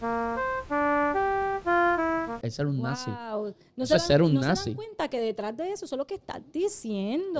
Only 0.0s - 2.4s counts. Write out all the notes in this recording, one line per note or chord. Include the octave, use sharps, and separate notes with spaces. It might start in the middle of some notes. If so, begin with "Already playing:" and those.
A#3
C5
D4
G4
F4
E4
A#3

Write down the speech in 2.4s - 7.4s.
Es ser un nazi. No eso es ser un no nazi. se dan cuenta que detrás de eso, eso es lo que estás diciendo.